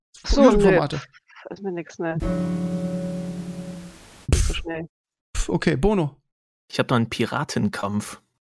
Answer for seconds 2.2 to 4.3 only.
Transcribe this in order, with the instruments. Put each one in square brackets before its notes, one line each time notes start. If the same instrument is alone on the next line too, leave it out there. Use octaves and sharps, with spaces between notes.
[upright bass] E2 F3 [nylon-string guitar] G2 C#3 F#3 [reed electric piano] E4 C#5